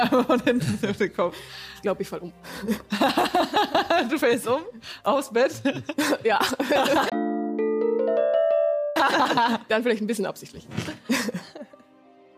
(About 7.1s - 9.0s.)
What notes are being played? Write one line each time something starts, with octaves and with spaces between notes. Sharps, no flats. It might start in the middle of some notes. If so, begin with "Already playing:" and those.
A3 D4 F4 A4 F5
A4
A#4
C5
E5
D5
E5
D5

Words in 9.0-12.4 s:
Dann vielleicht ein bisschen absichtlich.